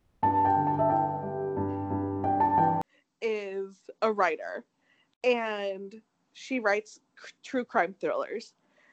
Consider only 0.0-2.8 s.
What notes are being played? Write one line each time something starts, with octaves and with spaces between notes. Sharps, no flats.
G2 A5
G5
D3
A5
E5
E4 G5
G3
G2
G2
D4 G5
A5
E3 G5